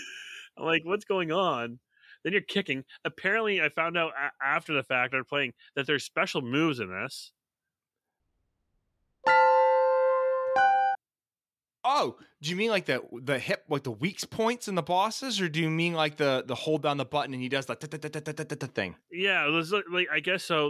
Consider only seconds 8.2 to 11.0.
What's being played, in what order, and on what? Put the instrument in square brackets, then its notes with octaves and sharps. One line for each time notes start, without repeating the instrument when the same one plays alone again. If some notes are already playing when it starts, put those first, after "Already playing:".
[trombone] C5 [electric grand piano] A5 F6 B6
[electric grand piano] G5 F#6